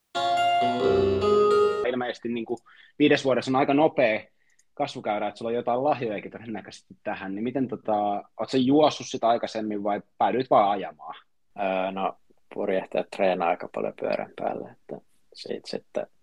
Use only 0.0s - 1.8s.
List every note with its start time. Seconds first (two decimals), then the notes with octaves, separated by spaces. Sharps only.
0.15 C#4 F4
0.37 F5
0.61 B2
0.80 C2 F#2
1.22 G#3 G#4
1.51 A#4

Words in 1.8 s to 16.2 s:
ilmeisesti niin kuin viides vuodessa on aika nopea kasvukäyrä, että sulla on jotain lahjoja todennäköisesti tähän, niin miten tota, oot sä juossut sitä aikaisemmin vai päädyit vaan ajamaan? Öö, no purjehtajat treenaa aika paljon pyörän päälle, että siitä sitten